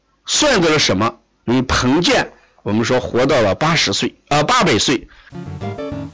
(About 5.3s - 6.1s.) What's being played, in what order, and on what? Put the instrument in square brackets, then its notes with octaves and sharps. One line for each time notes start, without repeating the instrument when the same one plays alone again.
[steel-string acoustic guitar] C#3 F3
F#2 D3
G#2 G3 A3 A#4 F5
C#4 A4 D5
F2 A2 D#3 C#4 D4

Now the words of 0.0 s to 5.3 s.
算得了什么？你彭建。我们说活到了八十岁啊，八百岁